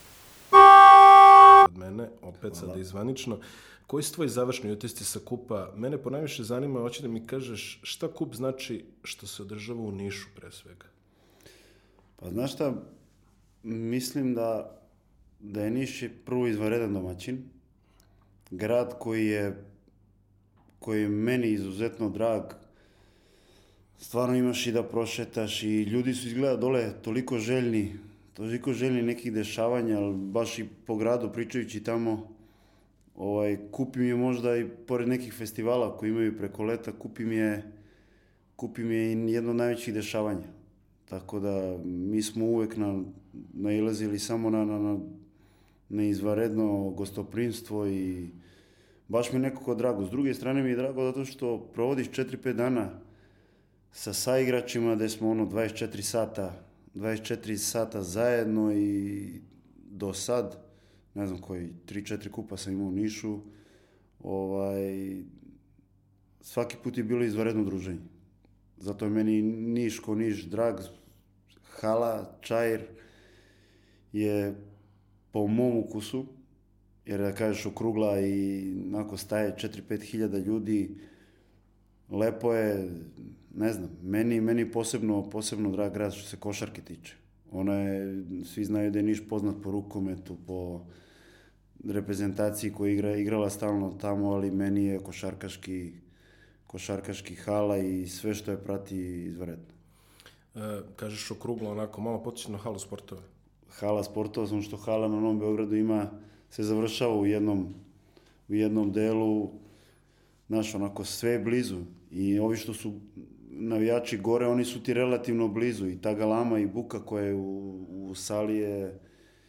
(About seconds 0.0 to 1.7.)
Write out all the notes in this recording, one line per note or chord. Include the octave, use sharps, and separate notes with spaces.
G4 C#6